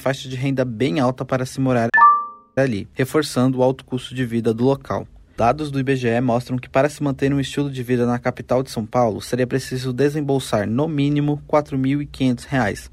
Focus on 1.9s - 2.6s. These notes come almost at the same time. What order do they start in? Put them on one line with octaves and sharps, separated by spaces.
A6 A#5 D6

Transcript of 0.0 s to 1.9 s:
faixa de renda bem alta para se morar